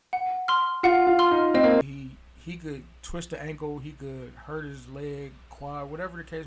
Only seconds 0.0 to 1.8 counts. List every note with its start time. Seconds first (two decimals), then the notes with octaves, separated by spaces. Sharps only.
0.13 F#5
0.48 C6 F6
0.83 F4 F#5
1.07 F4
1.19 C6 F6
1.31 D#4
1.54 C4 D#5
1.64 A#3